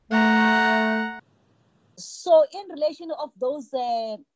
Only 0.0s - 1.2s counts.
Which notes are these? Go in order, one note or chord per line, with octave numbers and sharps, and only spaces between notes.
A3 F#5 A#5